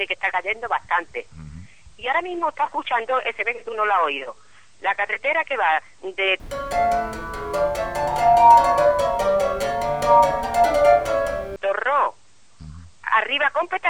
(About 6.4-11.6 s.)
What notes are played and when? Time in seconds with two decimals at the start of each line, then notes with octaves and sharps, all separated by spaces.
6.51 C#4
6.71 A3 F5 A5
6.92 E3
7.13 E3
7.34 C#3
7.53 F3 D5 F5
7.75 F3 C#5 E5
7.95 D3 A5
8.07 A#5
8.16 A#3 F5 A5
8.37 E3 G5 A#5
8.50 F5 A5
8.57 C#4
8.64 F5 A5
8.78 E3 D5 F5
8.99 A#3 C#5 E5
9.19 G3 A#4 D5
9.40 G3 C#5 E5
9.60 A#3 A4 C#5
9.81 D3
10.02 A#3 A#4 D5
10.22 A#3 C#5 E5
10.43 A#3 G5 A#5
10.54 F5 A5
10.64 D4 E5 G5
10.74 D5 F5
10.85 A2 D5 F5
11.05 C#4 C#5 E5
11.26 G3